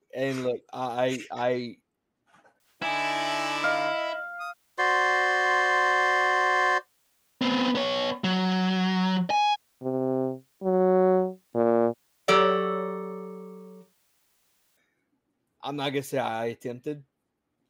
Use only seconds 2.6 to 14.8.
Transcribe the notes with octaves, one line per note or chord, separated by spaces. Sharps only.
D3 D#4 E4 D5 G#5
D#5 F5
D#6
F#4 C5 D5 C6
B3 C4
B3 C#5
F#3
G#5
C3
F#3
A#2
F#3 G4 A4 C#5 D5 F#5